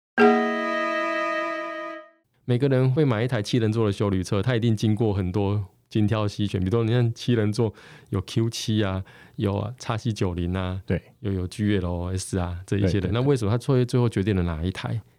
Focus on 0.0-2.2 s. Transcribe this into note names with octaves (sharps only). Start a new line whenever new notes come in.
A#3 E4 G#4 D#5 F#5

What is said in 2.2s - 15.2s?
每个人会买一台七人座的修旅车，他一定经过很多精挑细选。比如说，你看七人座 有 Q 七啊，有叉 C 九零啊，对，又有 G L S 啊这一些的。那为什么他最最后决定了哪一台？